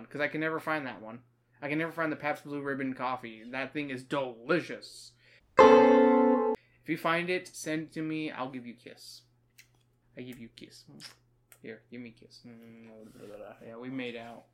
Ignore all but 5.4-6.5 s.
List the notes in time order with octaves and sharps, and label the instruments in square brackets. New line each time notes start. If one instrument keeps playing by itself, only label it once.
[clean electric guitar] B3 C#4 A4 C5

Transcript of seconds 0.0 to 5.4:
because I can never find that one. I can never find the Pabst Blue Ribbon coffee. That thing is delicious.